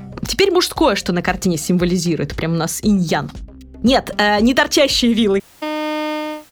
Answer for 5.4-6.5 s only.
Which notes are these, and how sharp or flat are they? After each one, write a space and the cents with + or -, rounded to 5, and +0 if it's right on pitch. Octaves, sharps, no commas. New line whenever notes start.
D#4 -35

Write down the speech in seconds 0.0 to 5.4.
Теперь мужское, что на картине символизирует, прям у нас иньян. Нет, э, не торчащие вилы,